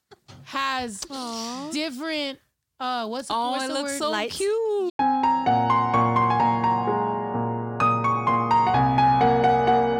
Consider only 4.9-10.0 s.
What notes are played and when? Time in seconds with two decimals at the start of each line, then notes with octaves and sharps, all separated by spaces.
4.99 C4 G#5
5.23 A#5
5.46 A#2 F#5
5.70 C6
5.94 A#2 C#6
6.16 C6
6.30 G#5
6.40 A#2 A#5
6.64 A#5
6.87 G#3
7.34 A#2
7.80 A#2 D#6
8.04 C#6
8.27 A#2 C6
8.51 A#5
8.67 F#5
8.74 C2 G#5
8.98 G#5
9.21 A#3 F#5
9.44 F#5
9.67 A#3 F#5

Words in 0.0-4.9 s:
has different uh, what's Oh, what's it the looks word? so Lights. cute.